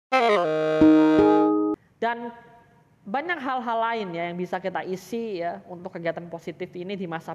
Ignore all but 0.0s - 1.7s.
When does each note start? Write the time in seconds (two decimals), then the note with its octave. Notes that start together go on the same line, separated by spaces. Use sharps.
0.12 C4
0.20 A#3
0.29 G#3
0.37 F3
0.44 D#3
0.81 D#4
1.19 G#4